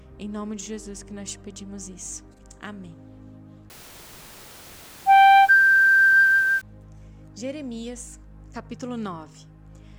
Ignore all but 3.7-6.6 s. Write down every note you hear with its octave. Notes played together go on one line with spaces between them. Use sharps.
G5
G6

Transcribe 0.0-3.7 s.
Em nome de Jesus que nós te pedimos isso. Amém.